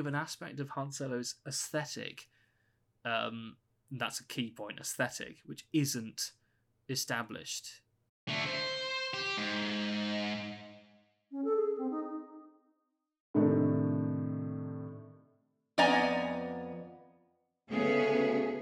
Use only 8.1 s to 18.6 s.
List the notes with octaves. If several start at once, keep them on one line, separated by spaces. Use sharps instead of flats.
D3 A3
C5
G4
G#2
C#4
A4
G#4
C4
D#4
A2 C3 D#3 A3 D4 D#4
F2 B3 D5 D#5 G#5 A#5
D2 C#3 A3 B3 C#4 G#4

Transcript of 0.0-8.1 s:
of an aspect of Han Solo's aesthetic. Um, that's a key point, aesthetic, which isn't established